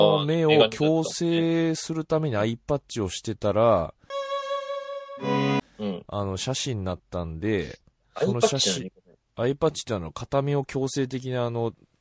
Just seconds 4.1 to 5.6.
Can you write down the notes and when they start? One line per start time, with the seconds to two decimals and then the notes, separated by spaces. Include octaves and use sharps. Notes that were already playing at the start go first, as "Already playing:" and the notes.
Already playing: C#5
5.20 C#3 G#3 B3 B4